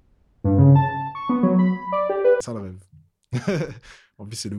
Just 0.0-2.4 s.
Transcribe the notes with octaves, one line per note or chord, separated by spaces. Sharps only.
G2
C#3
A5
C#6
B3
F#3
B5
D5
G4
B4